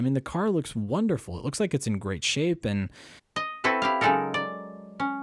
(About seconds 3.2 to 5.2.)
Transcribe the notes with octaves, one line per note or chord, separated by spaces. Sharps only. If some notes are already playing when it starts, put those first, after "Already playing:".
D#5
C4 E4 F#4 A4 B4
E4 G4 F5
C#3 F#3 G#3 D#4 A4 A#4
D5
C#4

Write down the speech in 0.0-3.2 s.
I mean, the car looks wonderful. It looks like it's in great shape and.